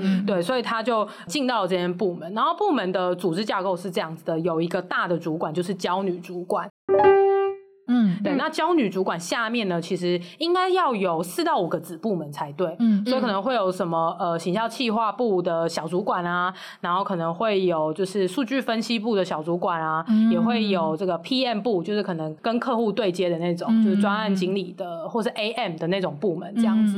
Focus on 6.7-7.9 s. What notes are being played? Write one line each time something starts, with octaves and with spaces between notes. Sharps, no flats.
G4
D5
G#5
G4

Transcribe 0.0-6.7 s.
嗯、对，所以他就进到了这间部门。然后部门的组织架构是这样子的：有一个大的主管，就是娇女主管。